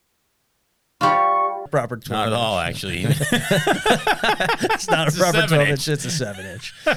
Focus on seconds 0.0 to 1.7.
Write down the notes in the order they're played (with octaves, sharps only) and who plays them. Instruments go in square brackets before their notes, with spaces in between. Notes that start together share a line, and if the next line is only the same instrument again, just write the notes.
[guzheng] G3 F4 [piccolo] C#6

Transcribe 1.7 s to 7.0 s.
proper 12 Not at inch. all, actually. it's not a a proper 12 seven inch it's a 7 inch